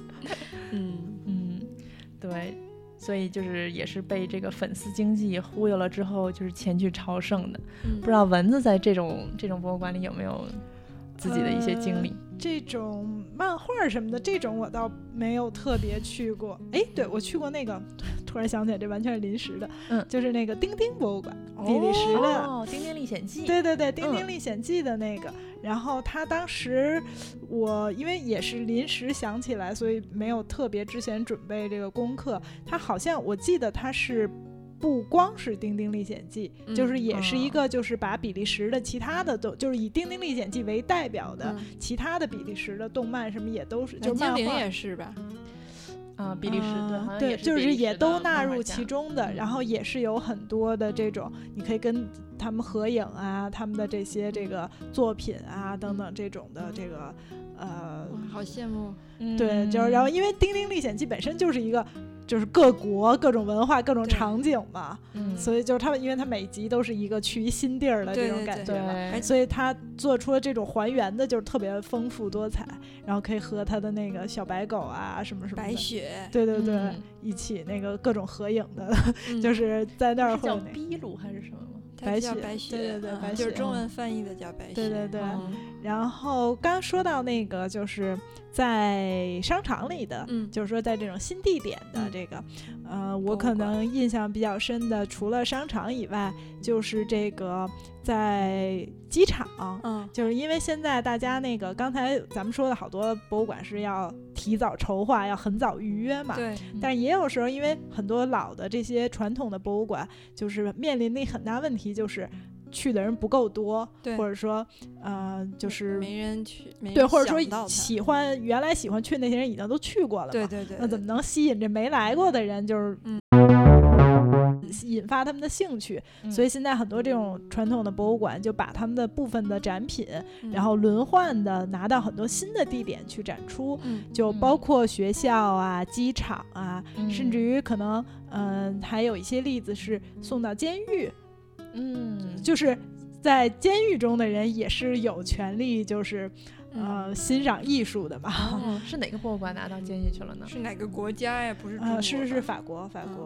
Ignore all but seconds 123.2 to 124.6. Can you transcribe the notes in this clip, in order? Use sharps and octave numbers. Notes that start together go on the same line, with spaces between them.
B2 B3
B2 B3
D2 D3
D2 D3
B2
C#3
B2
C#3